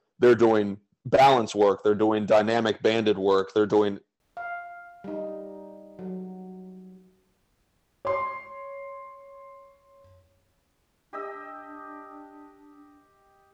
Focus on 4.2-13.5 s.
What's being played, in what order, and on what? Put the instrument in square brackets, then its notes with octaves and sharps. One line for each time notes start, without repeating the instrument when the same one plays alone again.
[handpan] F5
G3 D#4
F#3
[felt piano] C#5 C6
[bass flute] D4 [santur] G4 D#5 E6